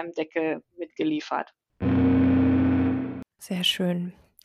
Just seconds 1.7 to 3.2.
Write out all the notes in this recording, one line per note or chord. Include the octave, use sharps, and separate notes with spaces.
F#2 B2 C4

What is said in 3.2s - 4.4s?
Sehr schön.